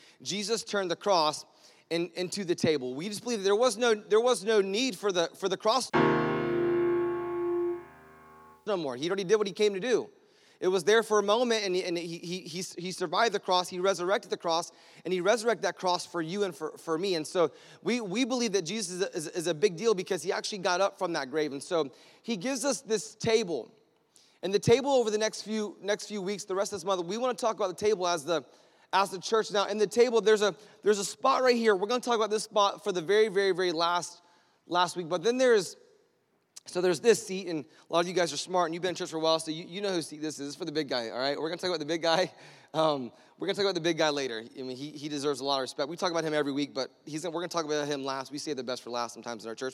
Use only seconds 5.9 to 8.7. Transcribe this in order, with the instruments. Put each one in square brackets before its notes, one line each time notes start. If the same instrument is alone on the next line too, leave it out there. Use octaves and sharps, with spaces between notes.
[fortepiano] D#2 C3 D#3 [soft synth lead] F4